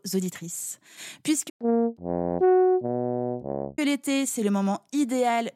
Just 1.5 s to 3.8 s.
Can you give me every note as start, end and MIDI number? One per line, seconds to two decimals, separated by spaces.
1.63 1.87 58
2.01 2.40 41
2.41 2.76 66
2.83 3.37 47
3.43 3.66 37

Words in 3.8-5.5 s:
l'été, c'est le moment idéal